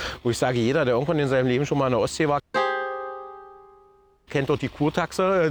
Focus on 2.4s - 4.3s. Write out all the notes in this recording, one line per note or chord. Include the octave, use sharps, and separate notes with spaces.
G4 G#4 C5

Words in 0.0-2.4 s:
wo ich sage, jeder, der irgendwann in seinem Leben schon mal an der Ostsee war,